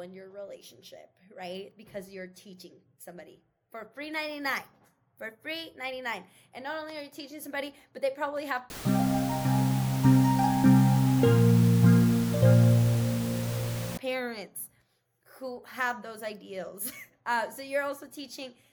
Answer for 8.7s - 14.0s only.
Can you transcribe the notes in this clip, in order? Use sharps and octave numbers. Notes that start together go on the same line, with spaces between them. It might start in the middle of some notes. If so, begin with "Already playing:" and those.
C3 G3 C4 D#5
G5
F5
G5
A#5
C3 G3 C4 G#5
C3 G3 C4 A#5
A#5
G5
G#5
C3 G3 C4
A#2 F3 A#3 A#4
A#2 F3 A#3
D5
A#2 F3 A#3 C5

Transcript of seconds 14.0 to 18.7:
parents who have those ideals. Uh, so you're also teaching